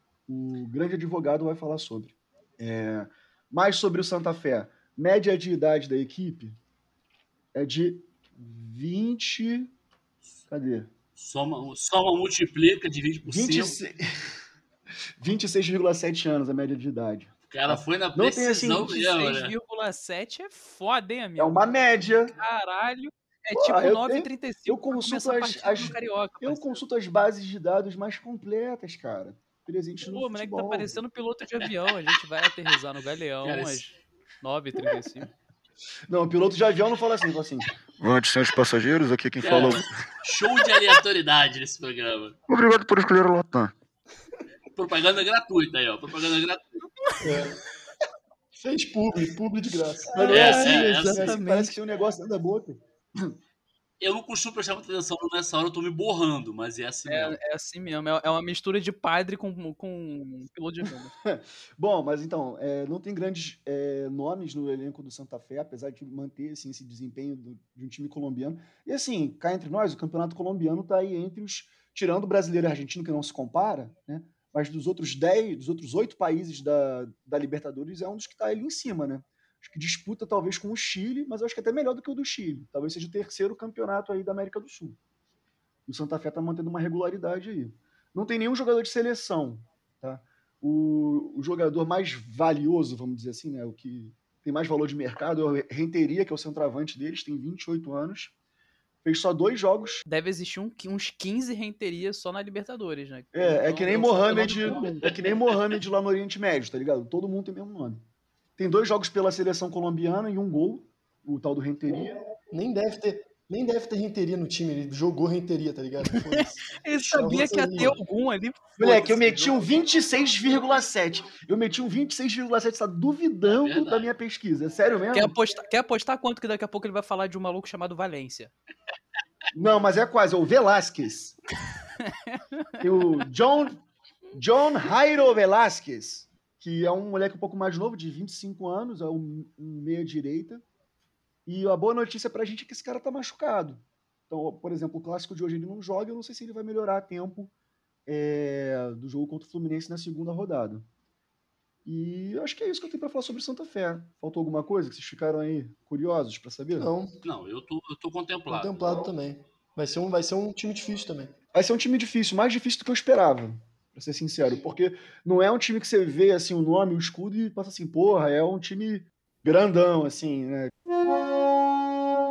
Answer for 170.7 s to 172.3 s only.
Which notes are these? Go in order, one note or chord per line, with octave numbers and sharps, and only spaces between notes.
F4
C#4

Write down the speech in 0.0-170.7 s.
o grande advogado vai falar sobre. É, Mais sobre o Santa Fé. Média de idade da equipe é de 20... Cadê? Soma, soma, multiplica, divide por 5. 26 26,7 anos a média de idade. O cara foi na Não tem, assim, precisão mesmo, né? 6,7 é foda, hein, amigo? É uma média. Caralho. É Pô, tipo eu 9,35 eu pra consulto as- as-. Eu parceiro. consulto as bases de dados mais completas, cara. Presente no Pô, moleque tá parecendo piloto de avião. A gente vai aterrissar no Galeão Cara, às esse- 9h35. Não, o piloto de avião não fala assim, fala assim. Antes, senhores passageiros, aqui quem Cara, show de aleatoriedade nesse programa. Obrigado por escolher o Latam. Propaganda gratuita aí, ó. Propaganda gratuita. É. Fez publi, publi de graça. Mas É, é, assim, é, é, assim, exatamente. parece que tem um negócio dentro da boca. Eu não costumo prestar muita atenção nessa hora, eu tô me borrando, mas é assim mesmo. É, é assim mesmo. É é uma mistura de padre com, com piloto de avião. Bom, mas então, é, não tem grandes é, nomes no elenco do Santa Fé, apesar de manter assim, esse desempenho do- de um time colombiano. E assim, cá entre nós, o campeonato colombiano está aí entre os. Tirando o brasileiro e argentino, que não se compara, né? Mas dos outros 10, dos outros oito países da, da Libertadores, é um dos que está ali em cima, né? Acho que disputa talvez com o Chile, mas eu acho que é até melhor do que o do Chile. Talvez seja o terceiro campeonato aí da América do Sul. E o Santa Fé está mantendo uma regularidade aí. Não tem nenhum jogador de seleção, tá? O, o jogador mais valioso, vamos dizer assim, né? O que tem mais valor de mercado é o Renteria, que é o centroavante deles, tem 28 anos. Fez só dois jogos. Deve existir um- uns 15 renterias só na Libertadores, né? É, é que nem Mohamed, é que nem Mohamed lá no Oriente Médio, tá ligado? Todo mundo tem o mesmo nome. Tem dois jogos pela seleção colombiana e um gol, o tal do Renteria. Nem deve ter, nem deve ter renteria no time. Ele jogou renteria, tá ligado? Ele sabia que ia ter algum ali. Moleque, eu meti um 26,7. Eu meti um 26,7, você tá duvidando É da minha pesquisa. É sério mesmo? Quer apostar, quer apostar quanto que daqui a pouco ele vai falar de um maluco chamado Valência? Não, mas é quase, é o Velasquez. Tem o John, John Jairo Velasquez, que é um moleque um pouco mais novo, de 25 anos, é um, um meia-direita. E a boa notícia pra gente é que esse cara tá machucado. Então, por exemplo, o clássico de hoje ele não joga, eu não sei se ele vai melhorar a tempo é, do jogo contra o Fluminense na segunda rodada. E eu acho que é isso que eu tenho pra falar sobre Santa Fé. Faltou alguma coisa que vocês ficaram aí curiosos pra saber? Não, Não, eu tô, eu tô contemplado. contemplado também. Vai ser, um, vai ser um time difícil também. vai ser um time difícil, mais difícil do que eu esperava, pra ser sincero, porque não é um time que você vê assim o nome, o escudo e passa assim, porra, é um time grandão assim, né?